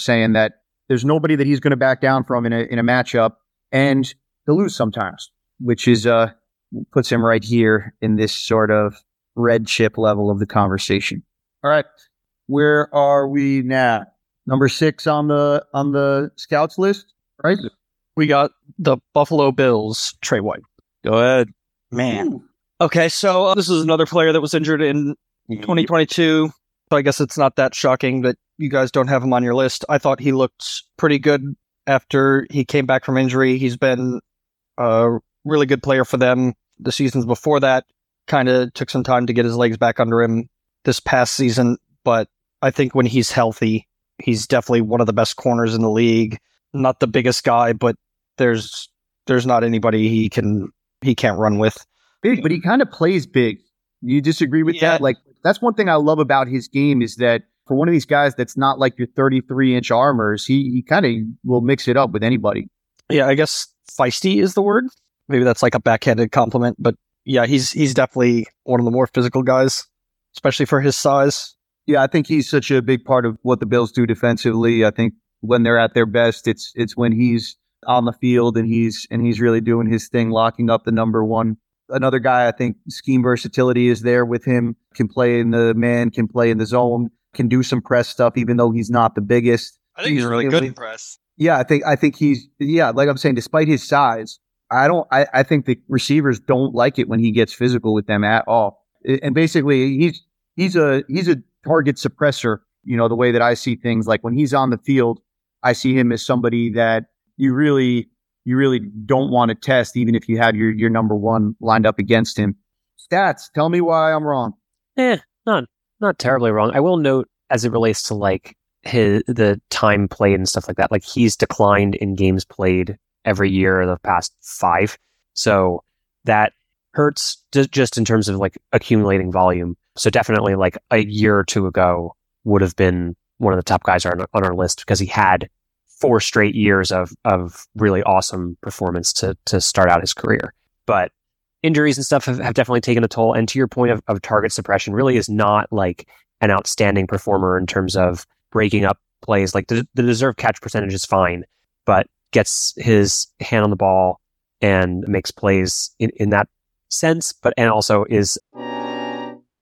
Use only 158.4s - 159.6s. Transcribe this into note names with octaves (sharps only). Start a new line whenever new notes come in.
B2 C#4 D4 G4 G#5 A#5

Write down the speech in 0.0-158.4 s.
saying that there's nobody that he's going to back down from in a, in a matchup. And he'll lose sometimes, which is, uh, puts him right here in this sort of red chip level of the conversation. All right. Where are we now? number six on the on the scouts list, right? We got the Buffalo Bills, Tre White. Go ahead, man. Ooh. Okay, so uh, this is another player that was injured in 2022. So I guess it's not that shocking that you guys don't have him on your list. I thought he looked pretty good after he came back from injury. He's been a really good player for them the seasons before that. Kind of took some time to get his legs back under him this past season, but I think when he's healthy, he's definitely one of the best corners in the league. Not the biggest guy, but there's there's not anybody he can he can't run with. Big, but he kind of plays big. You disagree with yeah. that? Like that's one thing I love about his game is that for one of these guys that's not like your 33 inch armors, he he kind of will mix it up with anybody. Yeah, I guess feisty is the word. Maybe that's like a backhanded compliment, but yeah, he's he's definitely one of the more physical guys, especially for his size. Yeah, I think he's such a big part of what the Bills do defensively. I think when they're at their best, it's it's when he's on the field and he's and he's really doing his thing, locking up the number one. Another guy, I think scheme versatility is there with him. Can play in the man, can play in the zone, can do some press stuff, even though he's not the biggest. I think he's, he's really good in press. Yeah, I think I think he's yeah, like I'm saying, despite his size, I don't I, I think the receivers don't like it when he gets physical with them at all. And basically he's he's a he's a target suppressor, you know, the way that I see things. Like when he's on the field, I see him as somebody that you really, you really don't want to test, even if you have your, your number one lined up against him. Stats, tell me why I'm wrong. Eh, not, not terribly wrong. I will note as it relates to like his, the time played and stuff like that, like he's declined in games played every year the past five. So that hurts just in terms of like accumulating volume. So definitely like a year or two ago would have been one of the top guys on, on our list because he had four straight years of, of really awesome performance to, to start out his career. But injuries and stuff have, have definitely taken a toll. And to your point of, of target suppression really is not like an outstanding performer in terms of breaking up plays. Like the, the deserved catch percentage is fine, but gets his hand on the ball and makes plays in, in that sense, but and also is